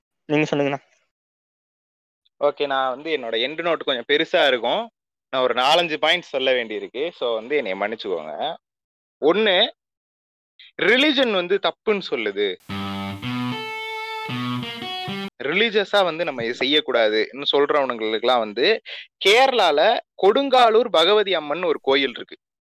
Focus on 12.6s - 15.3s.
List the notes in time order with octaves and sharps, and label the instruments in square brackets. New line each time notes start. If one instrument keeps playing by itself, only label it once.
[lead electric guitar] G2
B2
A4
B2
A#3
F#4
G3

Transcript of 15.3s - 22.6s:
ரிலீஜியஸா வந்து நம்ம இதை செய்யக்கூடாதுன்னு சொல்றவனுங்களுக்குலாம் வந்து கேரளால கொடுங்காலூர் பகவதி அம்மன் ஒரு கோயில் இருக்கு.